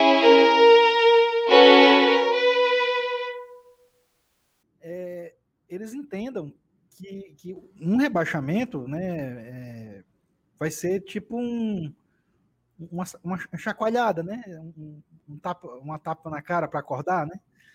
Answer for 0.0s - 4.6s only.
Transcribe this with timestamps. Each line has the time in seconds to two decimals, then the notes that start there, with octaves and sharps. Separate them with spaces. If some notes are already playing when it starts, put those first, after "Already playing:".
Already playing: C#4 E4 G#4
0.23 A#4
1.49 C#4 F#4 A4 B4
1.78 B4
2.06 A#4
2.34 B4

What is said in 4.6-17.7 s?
é, eles entendam que, que um rebaixamento né, é, vai ser tipo um, uma, uma chacoalhada, né? Um, um tapa, uma tapa na cara para acordar, né?